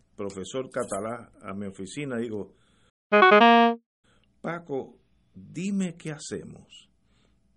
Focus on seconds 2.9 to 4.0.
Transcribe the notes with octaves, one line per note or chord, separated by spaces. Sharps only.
G#3
F#4
G#3
A#3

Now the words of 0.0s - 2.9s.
profesor Catalá a mi oficina, digo,